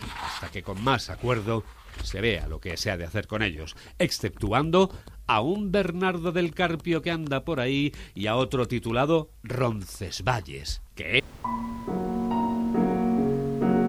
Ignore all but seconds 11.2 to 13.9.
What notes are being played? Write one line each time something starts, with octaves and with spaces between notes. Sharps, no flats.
A#2 B5
F#3 A#3
A#2 A#5
F#3 A#3
C#3
F#3 A#3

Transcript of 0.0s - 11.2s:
hasta que con más acuerdo se vea lo que se ha de hacer con ellos, exceptuando a un Bernardo del Carpio que anda por ahí y a otro titulado Roncesvalles, que